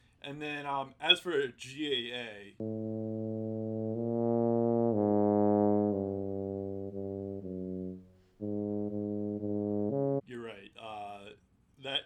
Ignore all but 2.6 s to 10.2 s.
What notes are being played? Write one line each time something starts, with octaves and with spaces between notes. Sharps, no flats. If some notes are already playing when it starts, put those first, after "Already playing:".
Already playing: A2
A#2
G#2
G2
G2
F#2
G#2
G#2
G#2
C#3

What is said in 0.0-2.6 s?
And then um, as for GAA,